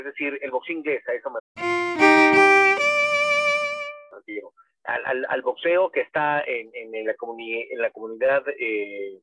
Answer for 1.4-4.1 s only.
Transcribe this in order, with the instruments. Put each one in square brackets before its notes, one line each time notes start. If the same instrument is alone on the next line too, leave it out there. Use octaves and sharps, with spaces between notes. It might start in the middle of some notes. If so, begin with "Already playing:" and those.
[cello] F4
D#4 G4
G4
D5